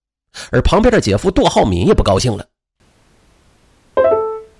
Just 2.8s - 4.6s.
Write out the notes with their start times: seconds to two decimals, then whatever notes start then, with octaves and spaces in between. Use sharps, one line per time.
3.97 C5
4.04 E5
4.11 A4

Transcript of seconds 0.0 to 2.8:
而旁边的姐夫杜浩敏也不高兴了。